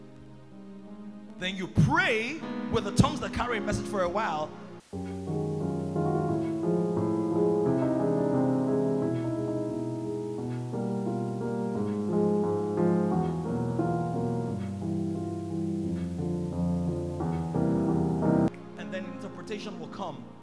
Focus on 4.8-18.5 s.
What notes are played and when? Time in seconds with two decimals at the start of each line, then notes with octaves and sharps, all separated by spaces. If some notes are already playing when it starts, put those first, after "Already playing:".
4.93 F#2 G4
5.27 D#3 G#3 F#4
5.61 F#2 F4
5.95 D#3 G#3 F4
6.06 F#4
6.15 F4
6.29 A2 E4
6.63 F3 G#3
6.97 A2
7.31 F3 G#3
7.65 C3 E4
7.82 D#4
7.99 E3 G#3 D4
8.17 D4
8.33 C3 C4
8.67 E3 G#3 E4
9.02 B2 E4
9.24 D#4
9.36 G#3
9.48 D#4
9.70 B2 E4
10.04 G#3
10.38 B2
10.73 G3 A#3
11.06 B2 F4
11.41 G3 A#3
11.75 G#2
12.09 F3 G#3
12.43 G#2
12.77 F3 G#3
13.11 E2 F#4
13.45 B2 F#3 A#3
13.79 E2 F4
14.13 B2 F#3 A#3
14.48 G2
14.81 E3 G3
15.15 G2 F4
15.50 E3 G3
15.83 F2
16.18 D3 F3
16.52 F2
16.87 D3 F3
17.20 E2
17.54 C3 E3 G3 A#3
17.88 E2
18.22 C3 E3 G3 A#3 D#4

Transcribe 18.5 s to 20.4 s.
and then interpretation will come